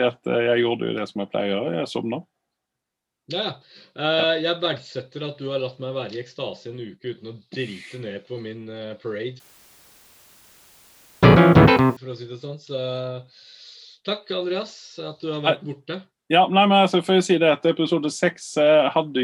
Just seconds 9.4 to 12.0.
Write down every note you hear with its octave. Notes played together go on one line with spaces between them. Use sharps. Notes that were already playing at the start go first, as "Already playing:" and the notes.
A#1 B2 D3 C#4 G#4 D5
E3 F3 C#4
D#2 A2 C#3 E3 B3
C4 A4 B4
C3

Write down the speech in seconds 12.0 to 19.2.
for å si det sånn. Så takk, Andreas, at du har vært borte. Ja, nei, men altså, for å si det at episode seks eh, hadde